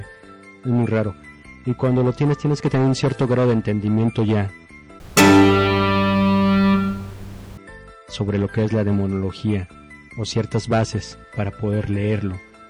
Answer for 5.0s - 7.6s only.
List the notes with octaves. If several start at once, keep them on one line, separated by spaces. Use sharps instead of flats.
G2 G3 A4 E5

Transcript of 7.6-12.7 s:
sobre lo que es la demonología o ciertas bases para poder leerlo